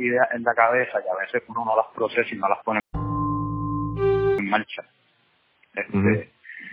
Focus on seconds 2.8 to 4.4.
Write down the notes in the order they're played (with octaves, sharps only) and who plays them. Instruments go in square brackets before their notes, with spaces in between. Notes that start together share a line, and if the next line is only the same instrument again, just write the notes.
[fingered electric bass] A1 D#3 [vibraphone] D4 C6
[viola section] G4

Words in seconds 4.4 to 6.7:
en marcha. Este.